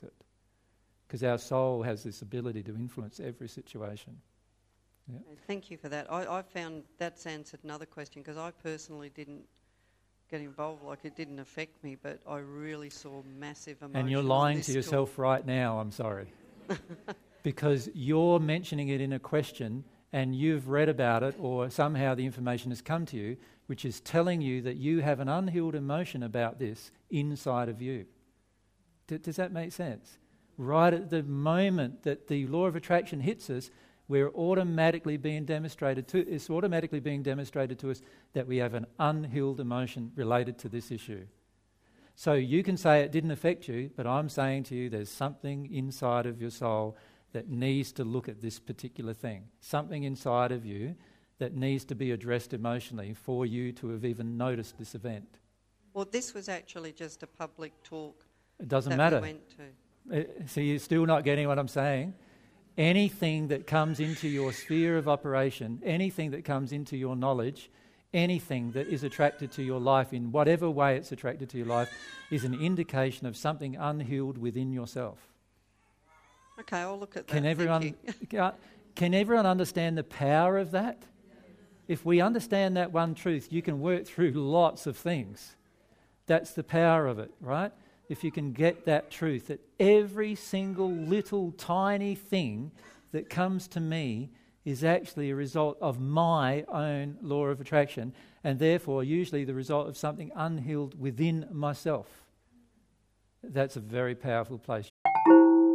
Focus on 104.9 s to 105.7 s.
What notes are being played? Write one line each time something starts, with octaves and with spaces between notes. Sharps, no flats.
G5
A5
E4 G4 C5 A#5